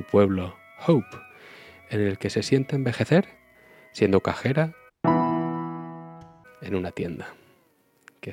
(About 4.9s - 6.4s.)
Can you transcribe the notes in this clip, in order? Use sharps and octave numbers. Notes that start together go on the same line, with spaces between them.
E3 B3 B5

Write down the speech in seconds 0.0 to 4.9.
pueblo, Hope, en el que se siente envejecer siendo cajera